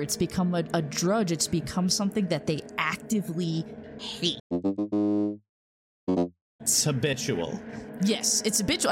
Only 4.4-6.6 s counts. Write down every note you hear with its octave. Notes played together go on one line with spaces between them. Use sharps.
F2
G2
G#2
G#2
F#2
F2